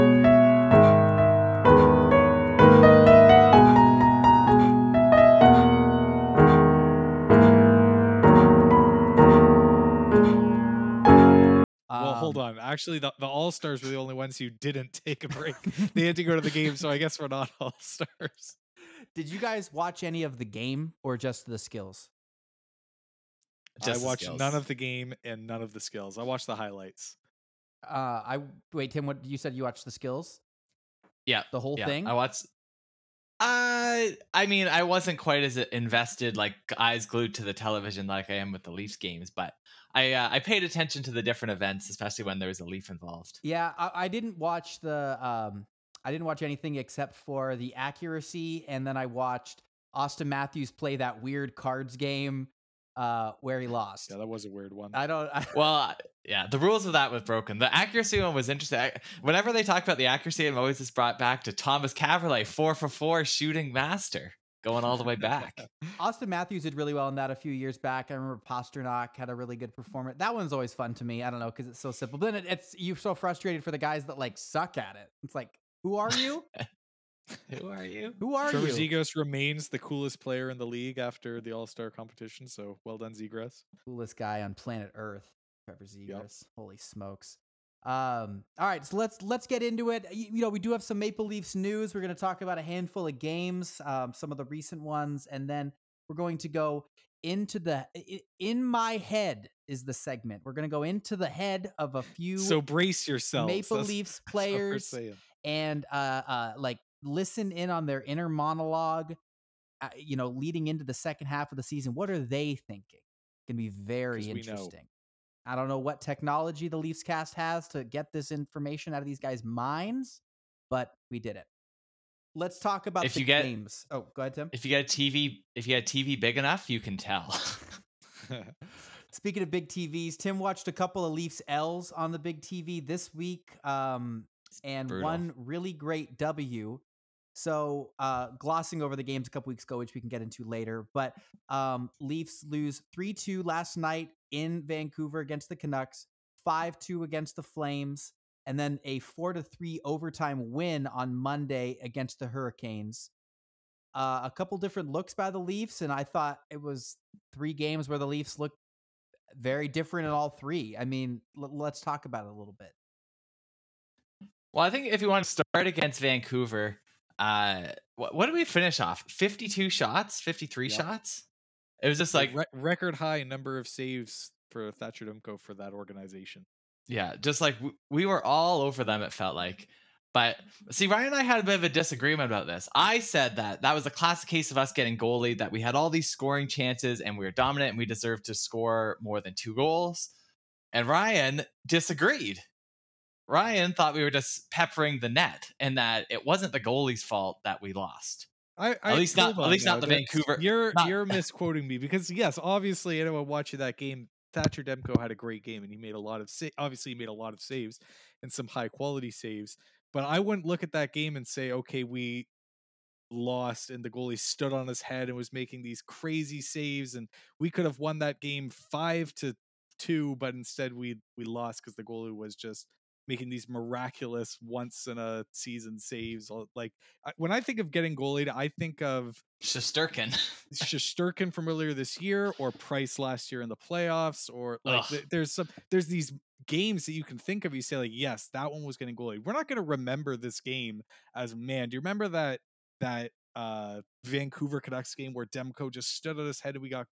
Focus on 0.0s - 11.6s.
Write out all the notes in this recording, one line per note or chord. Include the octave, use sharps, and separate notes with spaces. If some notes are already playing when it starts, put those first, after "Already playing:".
Already playing: B2 G#3 C#5
E5
G#2 D#3 G#3 E5
E5
E2 D#3 G#3 B4
C#5
G#2 D#3 A#3 B4
D#5
E5
F#5
B2 G#3 G#5
A#5
A#5
A#5
B2 G#3 G#5
E5
D#5
E5
E2 B2 A#3 F#5
E2 D#3 G#3
G#2 E3 A#3
E2 D#3 F#3 A#3 A#5
B5
E2 D#3 F#3 A#3 A#5
A#2 G#3
F#2 C#3 F#3 A#3 G#5